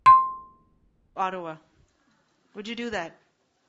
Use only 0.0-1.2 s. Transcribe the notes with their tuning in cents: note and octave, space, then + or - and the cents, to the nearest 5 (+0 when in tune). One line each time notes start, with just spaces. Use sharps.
C6 +5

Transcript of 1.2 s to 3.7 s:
Ottawa. Would you do that?